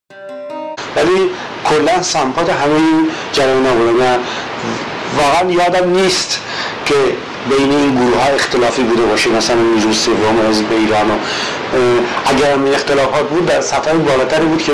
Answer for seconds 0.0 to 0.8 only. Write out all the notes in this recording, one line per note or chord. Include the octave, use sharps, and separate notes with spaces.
G3
C4
D#4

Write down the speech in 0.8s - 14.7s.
ولی کلا سمپات همه این جریان نبودم واقعا یادم نیست که بین این گروه ها اختلافی بوده باشه. مثلا نیرو سوم حزب ایران و اگر هم اختلافات بود در سطح بالاتری بود که